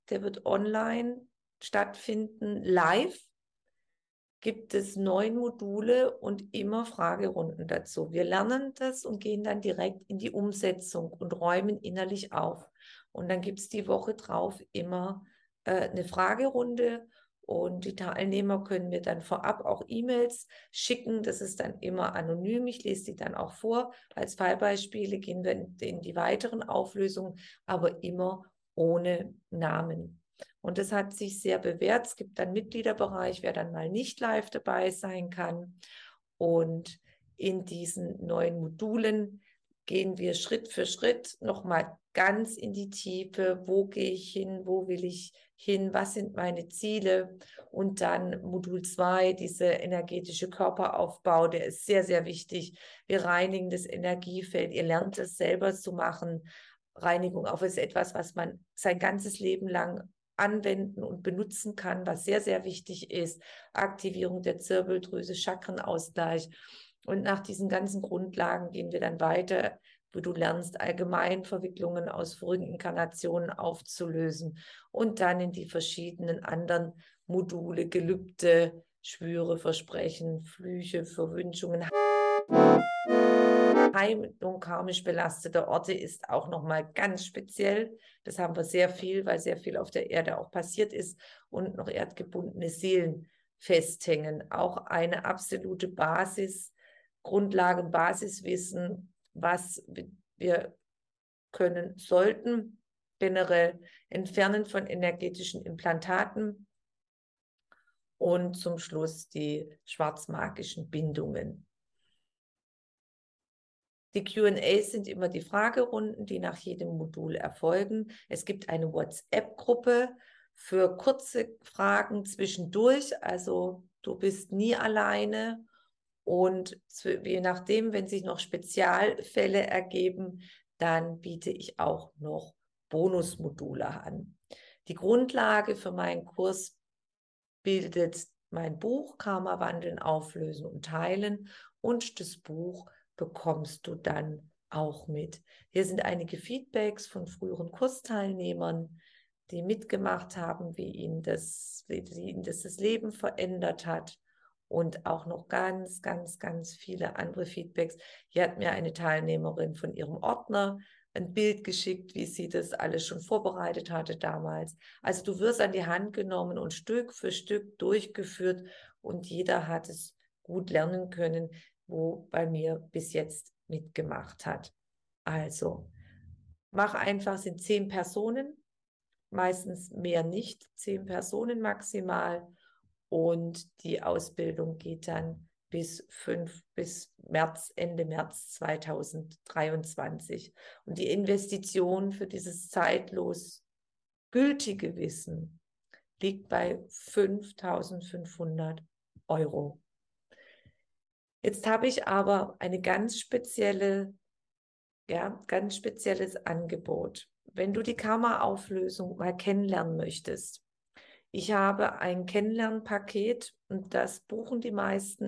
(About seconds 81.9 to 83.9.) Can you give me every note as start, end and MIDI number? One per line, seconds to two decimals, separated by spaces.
81.92 82.38 68
81.92 82.38 74
82.51 82.76 50
82.51 82.76 54
82.51 82.76 57
82.51 82.76 59
82.51 82.76 60
82.51 82.76 64
82.77 83.04 77
83.08 83.72 57
83.08 83.72 59
83.08 83.72 65
83.08 83.72 75
83.73 83.85 59
83.73 83.85 61
83.73 83.85 63
83.73 83.85 67
83.73 83.85 69